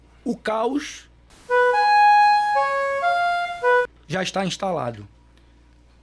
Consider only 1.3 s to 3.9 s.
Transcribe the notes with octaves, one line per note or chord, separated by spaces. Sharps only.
B4
G#5
C#5
F5
B4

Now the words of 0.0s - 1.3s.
o caos